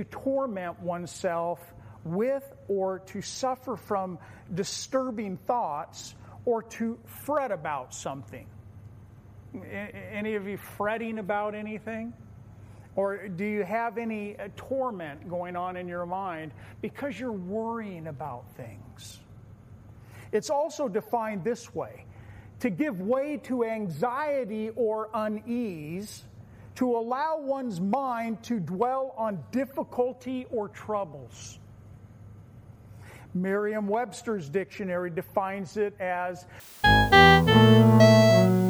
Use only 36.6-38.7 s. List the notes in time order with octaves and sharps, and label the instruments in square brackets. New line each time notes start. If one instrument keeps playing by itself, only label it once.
[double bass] G#1 [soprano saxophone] G#5
[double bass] E2 [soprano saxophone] G4
[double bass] A#2 A3 [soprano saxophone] A4
[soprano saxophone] E5
[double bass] F#3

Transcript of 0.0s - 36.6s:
torment oneself with or to suffer from disturbing thoughts or to fret about something. Any of you fretting about anything? Or do you have any uh, torment going on in your mind because you're worrying about things? It's also defined this way to give way to anxiety or unease, to allow one's mind to dwell on difficulty or troubles. Merriam Webster's dictionary defines it as